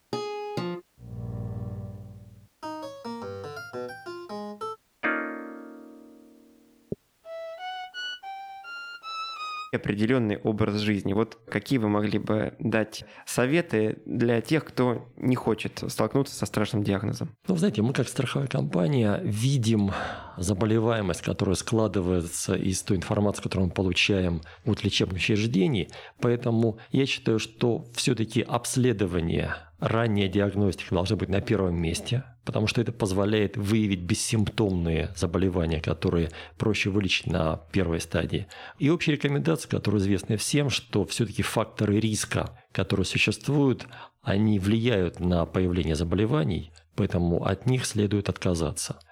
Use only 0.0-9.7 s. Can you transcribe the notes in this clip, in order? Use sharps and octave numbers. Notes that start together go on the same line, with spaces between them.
G#4
F3
A#1 G2
D#4
C#5
A#3
G2
D3
F5
B2
G5
F4
G#3
A4
A#3 C#4 D#4 F4 A4 D5
E5
F#5
F#6
G5
F6
E6
D#6